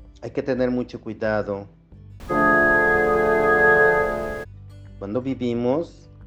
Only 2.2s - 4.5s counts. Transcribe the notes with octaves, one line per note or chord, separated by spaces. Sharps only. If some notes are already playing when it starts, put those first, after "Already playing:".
D3 F3 A3 G#4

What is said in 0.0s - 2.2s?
hay que tener mucho cuidado